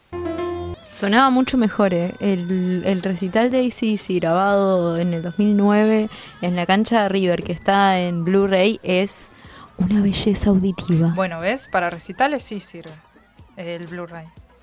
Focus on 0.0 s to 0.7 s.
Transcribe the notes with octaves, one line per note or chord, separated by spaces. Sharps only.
F2 F4
E4
F4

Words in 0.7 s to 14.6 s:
Sonaba mucho mejor, eh. el, el recital de ACDC grabado en el 2009 en la cancha de River, que está en Blu-ray, es una belleza auditiva. Bueno, ¿ves? Para recitales sí sirve el Blu-ray.